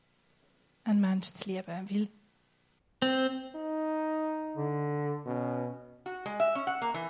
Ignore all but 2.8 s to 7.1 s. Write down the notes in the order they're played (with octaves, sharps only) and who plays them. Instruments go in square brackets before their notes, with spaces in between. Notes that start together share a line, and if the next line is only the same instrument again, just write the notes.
[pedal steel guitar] C4
[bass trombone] D#4
[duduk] D3
[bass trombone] B2 [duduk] C#4
[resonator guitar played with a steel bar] F#4
G#3
E5
C#4
F#5
A#3
E3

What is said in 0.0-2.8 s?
Einen Menschen zu lieben. Weil